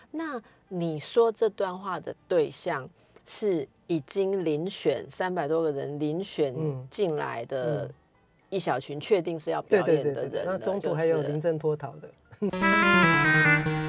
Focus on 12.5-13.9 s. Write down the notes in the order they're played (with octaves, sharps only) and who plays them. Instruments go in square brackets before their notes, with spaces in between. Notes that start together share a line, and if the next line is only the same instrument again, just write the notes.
[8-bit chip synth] F#3
[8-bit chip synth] G3 [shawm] E4
[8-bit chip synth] G#3
[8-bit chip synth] G3 [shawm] F4
[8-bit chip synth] F#3
[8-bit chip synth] E3 [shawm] E4
[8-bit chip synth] D3
[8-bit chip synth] D#3 [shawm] D#4
[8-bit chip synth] D#3
[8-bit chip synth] D#3 [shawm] D4
[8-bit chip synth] D#3